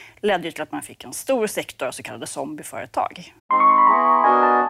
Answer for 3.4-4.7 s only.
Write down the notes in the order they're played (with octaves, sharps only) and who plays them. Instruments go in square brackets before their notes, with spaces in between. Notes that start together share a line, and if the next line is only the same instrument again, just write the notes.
[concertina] G#3 C4 D#4 [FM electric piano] C6
[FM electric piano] C#6
C6
B5
[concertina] B3 E4 G#4 [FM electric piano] A#5
[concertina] B3 D4 F#4 A#4 D#5 [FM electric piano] G#5
[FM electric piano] A5